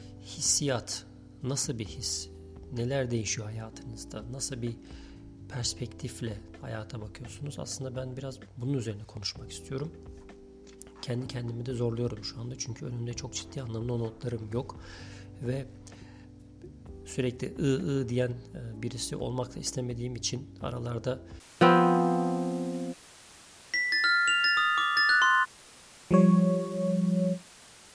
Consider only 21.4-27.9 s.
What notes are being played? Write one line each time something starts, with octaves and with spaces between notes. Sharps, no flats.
F3 B3 C4
B6
A6
F6
F7
A6
D#6
D6
A6
F#6
C6
F3 G3 C#5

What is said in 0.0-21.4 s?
hissiyat nasıl bir his? Neler değişiyor hayatınızda? Nasıl bir perspektifle hayata bakıyorsunuz? Aslında ben biraz bunun üzerine konuşmak istiyorum. Kendi kendimi de zorluyorum şu anda çünkü önümde çok ciddi anlamda notlarım yok ve sürekli ı ı diyen e, birisi olmak istemediğim için aralarda